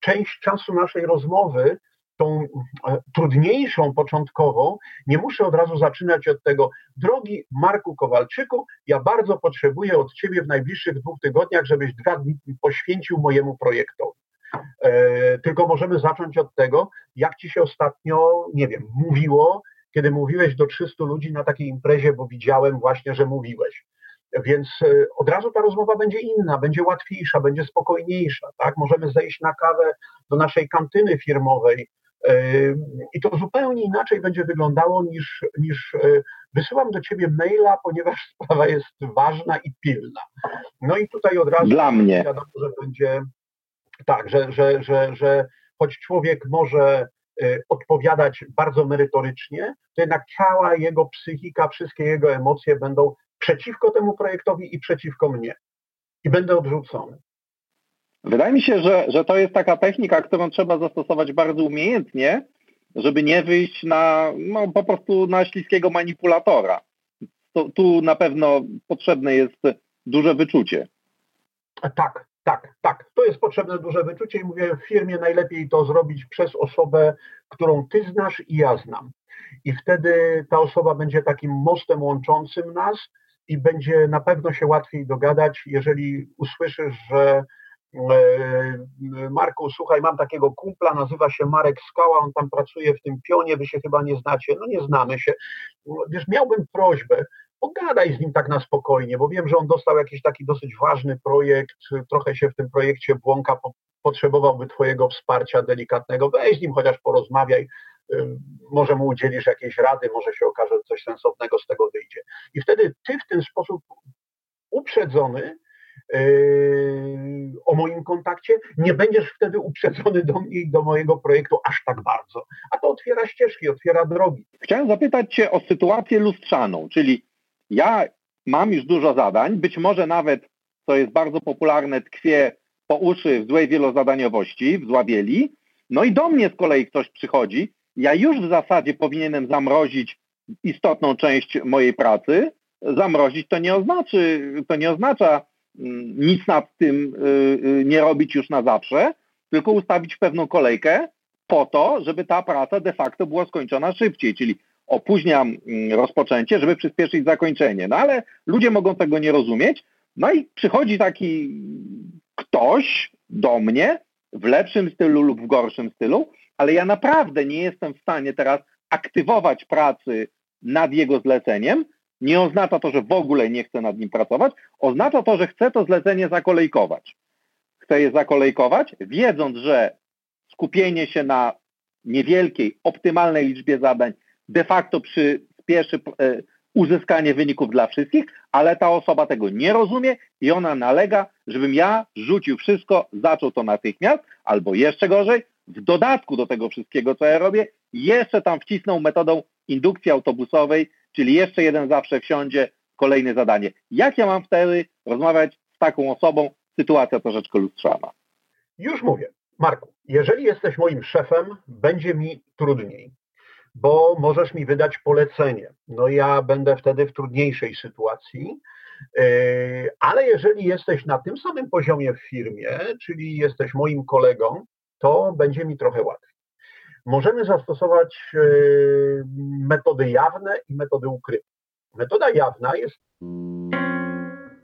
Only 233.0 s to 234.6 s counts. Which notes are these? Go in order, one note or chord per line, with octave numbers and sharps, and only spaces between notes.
F2
C4 C#4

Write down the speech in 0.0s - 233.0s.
część czasu naszej rozmowy, tą e, trudniejszą początkową, nie muszę od razu zaczynać od tego, drogi Marku Kowalczyku, ja bardzo potrzebuję od Ciebie w najbliższych dwóch tygodniach, żebyś dwa dni poświęcił mojemu projektowi. E, tylko możemy zacząć od tego, jak ci się ostatnio, nie wiem, mówiło, kiedy mówiłeś do 300 ludzi na takiej imprezie, bo widziałem właśnie, że mówiłeś. Więc e, od razu ta rozmowa będzie inna, będzie łatwiejsza, będzie spokojniejsza. Tak? Możemy zejść na kawę do naszej kantyny firmowej e, i to zupełnie inaczej będzie wyglądało niż, niż wysyłam do ciebie maila, ponieważ sprawa jest ważna i pilna. No i tutaj od razu Dla mnie. wiadomo, że będzie tak, że, że, że, że choć człowiek może y, odpowiadać bardzo merytorycznie, to jednak cała jego psychika, wszystkie jego emocje będą przeciwko temu projektowi i przeciwko mnie. I będę odrzucony. Wydaje mi się, że, że to jest taka technika, którą trzeba zastosować bardzo umiejętnie, żeby nie wyjść na no, po prostu na śliskiego manipulatora. To, tu na pewno potrzebne jest duże wyczucie. Tak, tak, tak. To jest potrzebne duże wyczucie i mówię, w firmie najlepiej to zrobić przez osobę, którą ty znasz i ja znam. I wtedy ta osoba będzie takim mostem łączącym nas i będzie na pewno się łatwiej dogadać, jeżeli usłyszysz, że e, Marku, słuchaj, mam takiego kumpla, nazywa się Marek Skała, on tam pracuje w tym pionie, wy się chyba nie znacie, no nie znamy się. Wiesz, miałbym prośbę, pogadaj z nim tak na spokojnie, bo wiem, że on dostał jakiś taki dosyć ważny projekt, trochę się w tym projekcie błąka, potrzebowałby Twojego wsparcia delikatnego, weź z nim chociaż porozmawiaj, może mu udzielisz jakiejś rady, może się okaże, że coś sensownego z tego wyjdzie. I wtedy Ty w ten sposób uprzedzony yy, o moim kontakcie, nie będziesz wtedy uprzedzony do mnie i do mojego projektu aż tak bardzo. A to otwiera ścieżki, otwiera drogi. Chciałem zapytać Cię o sytuację lustrzaną, czyli ja mam już dużo zadań, być może nawet, co jest bardzo popularne, tkwie po uszy w złej wielozadaniowości, w złabieli, no i do mnie z kolei ktoś przychodzi, ja już w zasadzie powinienem zamrozić istotną część mojej pracy. Zamrozić to nie oznaczy, to nie oznacza mm, nic nad tym y, y, nie robić już na zawsze, tylko ustawić pewną kolejkę po to, żeby ta praca de facto była skończona szybciej, czyli opóźniam mm, rozpoczęcie, żeby przyspieszyć zakończenie. No ale ludzie mogą tego nie rozumieć. No i przychodzi taki ktoś do mnie w lepszym stylu lub w gorszym stylu, ale ja naprawdę nie jestem w stanie teraz aktywować pracy nad jego zleceniem. Nie oznacza to, że w ogóle nie chcę nad nim pracować, oznacza to, że chcę to zlecenie zakolejkować. Chcę je zakolejkować, wiedząc, że skupienie się na niewielkiej, optymalnej liczbie zadań de facto przyspieszy e, uzyskanie wyników dla wszystkich, ale ta osoba tego nie rozumie i ona nalega, żebym ja rzucił wszystko, zaczął to natychmiast, albo jeszcze gorzej, w dodatku do tego wszystkiego, co ja robię, jeszcze tam wcisnął metodą indukcji autobusowej, czyli jeszcze jeden zawsze wsiądzie, kolejne zadanie. Jak ja mam wtedy rozmawiać z taką osobą? Sytuacja troszeczkę lustrzana. Już mówię. Marku, jeżeli jesteś moim szefem, będzie mi trudniej bo możesz mi wydać polecenie. No ja będę wtedy w trudniejszej sytuacji, yy, ale jeżeli jesteś na tym samym poziomie w firmie, czyli jesteś moim kolegą, to będzie mi trochę łatwiej. Możemy zastosować yy, metody jawne i metody ukryte. Metoda jawna jest